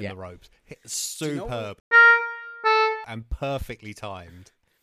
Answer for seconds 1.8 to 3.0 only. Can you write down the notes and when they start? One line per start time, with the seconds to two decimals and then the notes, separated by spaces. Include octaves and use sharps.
1.92 A#4
2.65 A4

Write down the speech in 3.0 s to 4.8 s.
and perfectly timed.